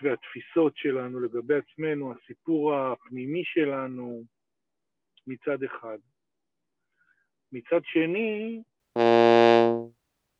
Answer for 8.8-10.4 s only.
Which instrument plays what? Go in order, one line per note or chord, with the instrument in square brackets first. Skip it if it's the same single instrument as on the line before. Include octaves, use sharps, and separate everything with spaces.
[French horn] A#2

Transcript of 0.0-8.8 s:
והתפיסות שלנו לגבי עצמנו, הסיפור הפנימי שלנו מצד אחד. מצד שני,